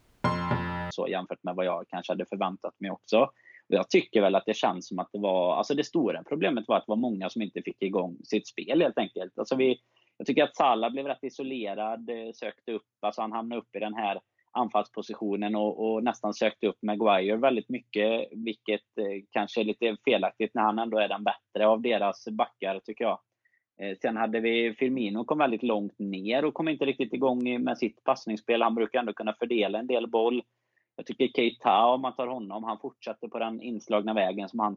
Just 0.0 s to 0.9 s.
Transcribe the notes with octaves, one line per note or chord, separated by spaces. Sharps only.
F2 C6
F2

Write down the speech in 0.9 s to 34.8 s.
så jämfört med vad jag kanske hade förväntat mig också. Och jag tycker väl att det känns som att det var, alltså det stora problemet var att det var många som inte fick igång sitt spel helt enkelt. Alltså vi, jag tycker att Salah blev rätt isolerad, eh, sökte upp, alltså han hamnade upp i den här anfallspositionen och, och, nästan sökte upp Maguire väldigt mycket, vilket eh, kanske är lite felaktigt när han ändå är den bättre av deras backar tycker jag. Eh, sen hade vi Firmino kom väldigt långt ner och kom inte riktigt igång med sitt passningsspel. Han brukar ändå kunna fördela en del boll. Jag tycker Keita, om man tar honom, han fortsätter på den inslagna vägen som han